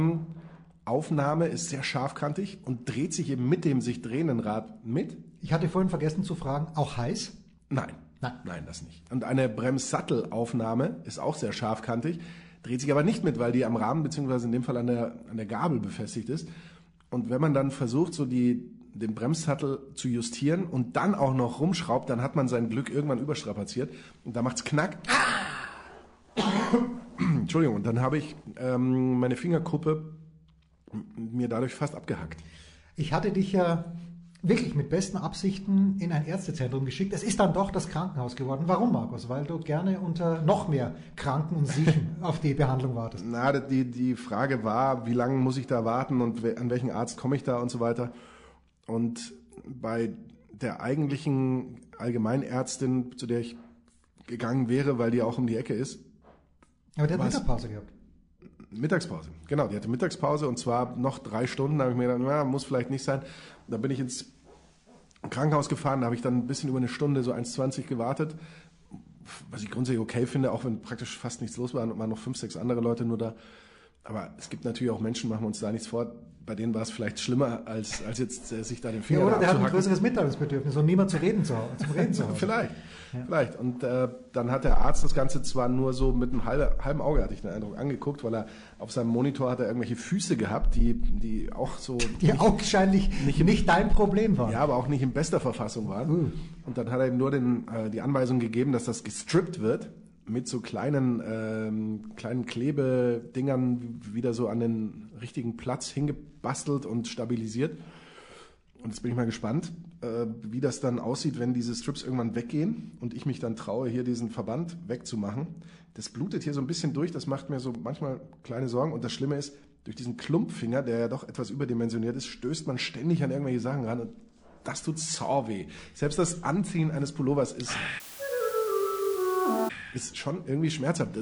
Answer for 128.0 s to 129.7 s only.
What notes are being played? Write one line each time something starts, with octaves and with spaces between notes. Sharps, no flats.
C#5
B4
A4
A4
G4
A4
G4
F#4
A3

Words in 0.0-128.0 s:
Bremsscheibenaufnahme ist sehr scharfkantig und dreht sich eben mit dem sich drehenden Rad mit. Ich hatte vorhin vergessen zu fragen, auch heiß? Nein. Nein. Nein, das nicht. Und eine Bremssattelaufnahme ist auch sehr scharfkantig, dreht sich aber nicht mit, weil die am Rahmen beziehungsweise in dem Fall an der, an der Gabel befestigt ist. Und wenn man dann versucht, so die, den Bremssattel zu justieren und dann auch noch rumschraubt, dann hat man sein Glück irgendwann überstrapaziert und da macht's knack. Entschuldigung, und dann habe ich ähm, meine Fingerkuppe mir dadurch fast abgehackt. Ich hatte dich ja wirklich mit besten Absichten in ein Ärztezentrum geschickt. Es ist dann doch das Krankenhaus geworden. Warum, Markus? Weil du gerne unter noch mehr Kranken und Siechen auf die Behandlung wartest. Na, die, die Frage war, wie lange muss ich da warten und an welchen Arzt komme ich da und so weiter. Und bei der eigentlichen Allgemeinärztin, zu der ich gegangen wäre, weil die auch um die Ecke ist, Aber der hat? Mittagspause gehabt. Mittagspause. Genau, die hatte Mittagspause und zwar noch drei Stunden. Da habe ich mir gedacht, na, muss vielleicht nicht sein. Da bin ich ins Krankenhaus gefahren, da habe ich dann ein bisschen über eine Stunde, so 1,20 gewartet. Was ich grundsätzlich okay finde, auch wenn praktisch fast nichts los war und waren noch fünf, sechs andere Leute nur da. Aber es gibt natürlich auch Menschen, machen wir uns da nichts vor, bei denen war es vielleicht schlimmer, als, als jetzt äh, sich da den Ja, Finger oder da der hat ein größeres Mitteilungsbedürfnis und niemand zu reden zu, zum Reden zu. Vielleicht, vielleicht. Und äh, dann hat der Arzt das Ganze zwar nur so mit einem halben, halben Auge, hatte ich den Eindruck, angeguckt, weil er auf seinem Monitor hat er irgendwelche Füße gehabt, die, die auch so Die nicht, augenscheinlich nicht, dein Problem waren. ja, aber auch nicht in bester Verfassung waren. Uh. Und dann hat er ihm nur den, äh, die Anweisung gegeben, dass das gestrippt wird mit so kleinen, ähm, kleinen Klebedingern wieder so an den richtigen Platz hingebastelt und stabilisiert. Und jetzt bin ich mal gespannt, äh, wie das dann aussieht, wenn diese Strips irgendwann weggehen und ich mich dann traue, hier diesen Verband wegzumachen. Das blutet hier so ein bisschen durch, das macht mir so manchmal kleine Sorgen. Und das Schlimme ist, durch diesen Klumpfinger, der ja doch etwas überdimensioniert ist, stößt man ständig an irgendwelche Sachen ran und das tut sau weh. Selbst das Anziehen eines Pullovers ist,